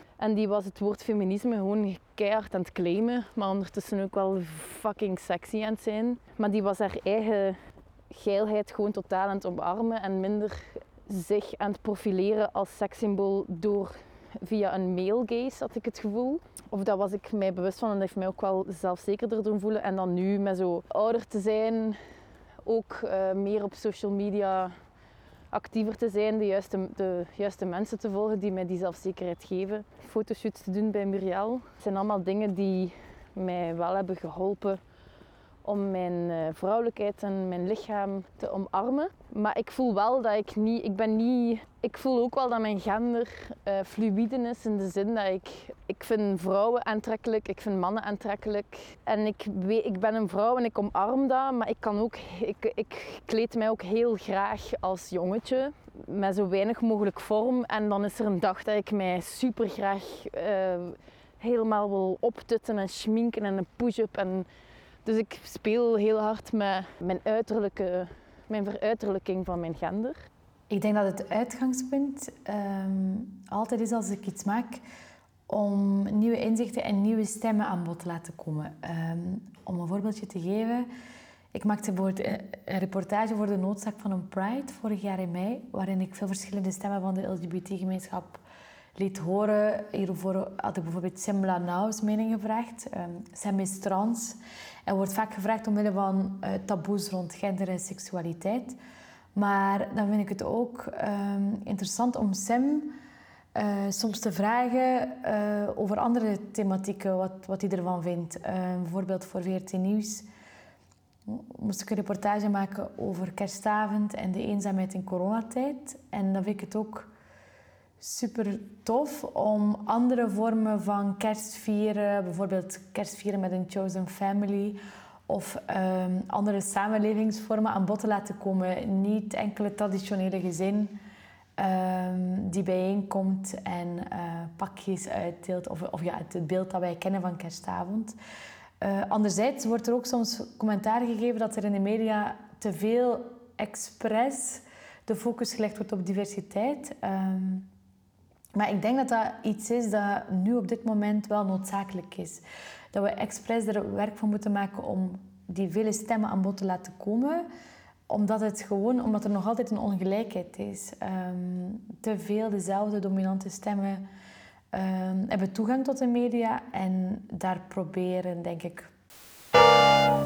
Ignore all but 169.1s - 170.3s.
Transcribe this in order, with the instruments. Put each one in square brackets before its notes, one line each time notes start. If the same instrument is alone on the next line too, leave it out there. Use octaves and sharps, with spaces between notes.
[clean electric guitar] C#2 D5 [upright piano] A#4 B4 [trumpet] F5 [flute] G#5